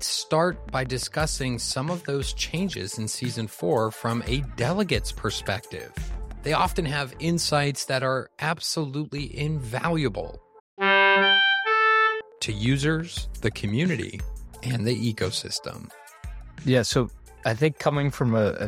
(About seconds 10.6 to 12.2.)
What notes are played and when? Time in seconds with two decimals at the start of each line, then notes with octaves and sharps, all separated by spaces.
10.80 G3
11.21 G5
11.65 A4